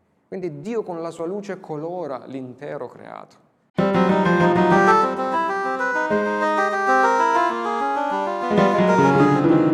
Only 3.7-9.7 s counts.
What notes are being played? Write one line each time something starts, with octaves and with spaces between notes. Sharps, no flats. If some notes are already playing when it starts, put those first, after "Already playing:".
G3 C4
F#3 C4
G3 D#4
F3 C5
F3 D#4
F#3 D#4
G3 G4
A4
C4
C4
E4
G4
C4
B4
D#4
G#3 C5
D#4
D#5
G4
G4
C4
A#4
E4
F4
A#3
G#4
C#4
D4
G3
F4
B3
G#3
G3 F4
G#3
F#3
A#4
C#3
C#4
C#3
D3 G#4
C4
E3
D#3 C4